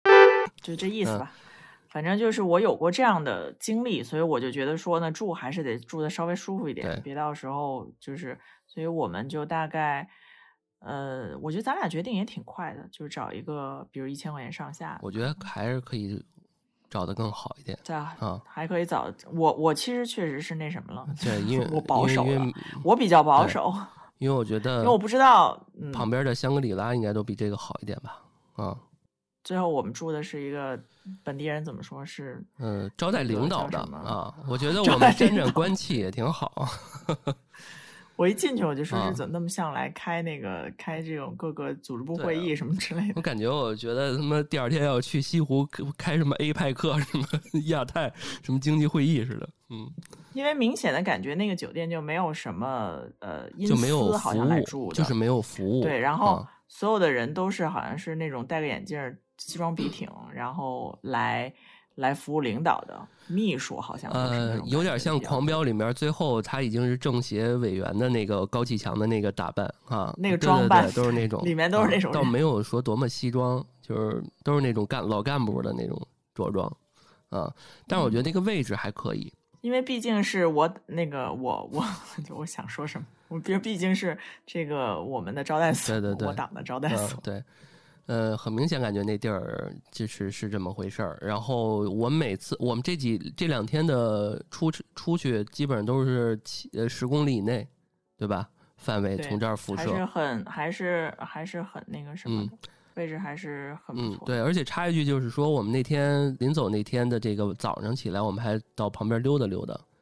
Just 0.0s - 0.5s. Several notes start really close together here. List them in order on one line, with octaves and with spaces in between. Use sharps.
G4 A4 B4